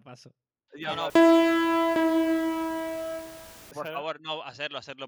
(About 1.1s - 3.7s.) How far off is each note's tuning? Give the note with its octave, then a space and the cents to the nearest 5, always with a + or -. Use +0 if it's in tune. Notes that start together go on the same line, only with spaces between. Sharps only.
E4 +5
E4 -30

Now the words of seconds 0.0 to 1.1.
paso. Ya No,